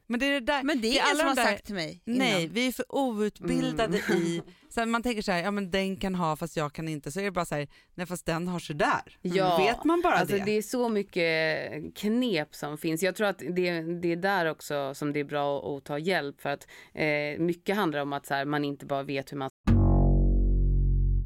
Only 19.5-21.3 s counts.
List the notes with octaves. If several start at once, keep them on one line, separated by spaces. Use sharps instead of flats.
F#1 C#3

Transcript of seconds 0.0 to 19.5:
Men det är det där. Men det är ingen alla som de har där- sagt till mig innan. Nej, vi är för outbildade Mm. i, så här, man tänker så här, ja men den kan ha fast jag kan inte, så är det bara så här, nej fast den har sådär. Ja, Vet man bara alltså det? det är så mycket knep som finns. Jag tror att det, det är där också som det är bra att, ta hjälp för att eh, mycket handlar om att så här, man inte bara vet hur man